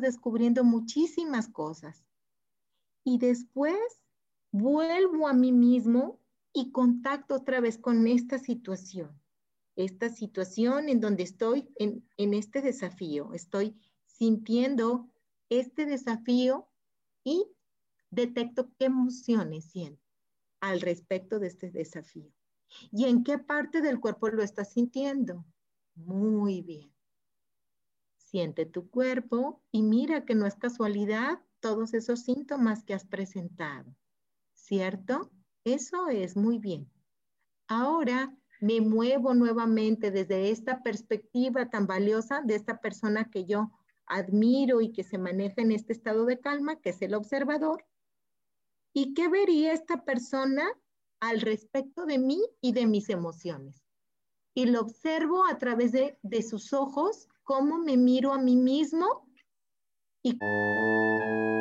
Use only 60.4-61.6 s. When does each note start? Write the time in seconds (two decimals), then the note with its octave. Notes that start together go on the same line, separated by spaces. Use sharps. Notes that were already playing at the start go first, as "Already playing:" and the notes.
Already playing: G#2 A5
60.75 A2
61.19 A2 G#5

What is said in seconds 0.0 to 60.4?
descubriendo muchísimas cosas. Y después vuelvo a mí mismo y contacto otra vez con esta situación. Esta situación en donde estoy en, en este desafío. Estoy sintiendo este desafío y detecto qué emociones siento al respecto de este desafío. ¿Y en qué parte del cuerpo lo estás sintiendo? Muy bien. Siente tu cuerpo y mira que no es casualidad todos esos síntomas que has presentado, ¿cierto? Eso es muy bien. Ahora me muevo nuevamente desde esta perspectiva tan valiosa de esta persona que yo admiro y que se maneja en este estado de calma, que es el observador, ¿Y qué vería esta persona al respecto de mí y de mis emociones? Y lo observo a través de, sus ojos, cómo me miro a mí mismo y